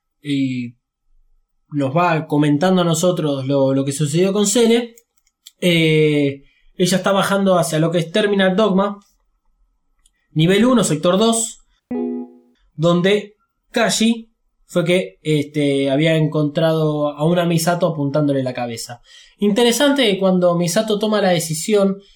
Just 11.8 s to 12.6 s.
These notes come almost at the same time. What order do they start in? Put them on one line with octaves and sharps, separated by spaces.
B3 G#4 F4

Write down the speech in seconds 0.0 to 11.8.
y nos va comentando a nosotros lo, lo que sucedió con Cele, eh, ella está bajando hacia lo que es Terminal Dogma, nivel 1, sector 2,